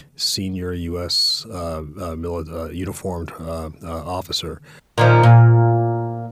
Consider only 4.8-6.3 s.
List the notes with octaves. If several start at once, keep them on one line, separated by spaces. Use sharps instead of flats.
A#2 D#3 F3
A#2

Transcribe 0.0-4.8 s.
senior U.S. Mili- uniformed officer